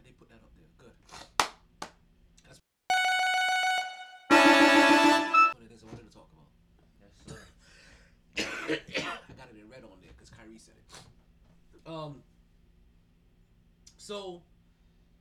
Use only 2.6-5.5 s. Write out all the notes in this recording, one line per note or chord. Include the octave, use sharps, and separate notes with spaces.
F#5
C#4 D4 E4 A5
E6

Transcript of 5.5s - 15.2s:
one of the things I wanted to talk about. Yes, sir. I got it in red on there because Kyrie said it. Um. So.